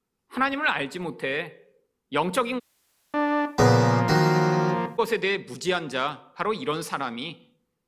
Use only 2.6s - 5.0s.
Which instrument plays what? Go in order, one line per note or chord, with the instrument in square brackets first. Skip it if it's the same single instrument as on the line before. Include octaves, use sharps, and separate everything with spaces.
[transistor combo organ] D4
[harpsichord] A#2 C#3 B3 [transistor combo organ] F3 A#3
[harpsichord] D#3 F#3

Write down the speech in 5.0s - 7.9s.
것에 대해 무지한 자, 바로 이런 사람이